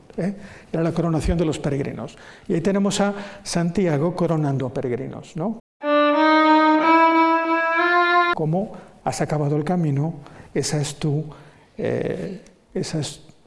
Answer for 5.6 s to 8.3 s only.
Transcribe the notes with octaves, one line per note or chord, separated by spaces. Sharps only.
D4
D#4
E4
E4
E4
F4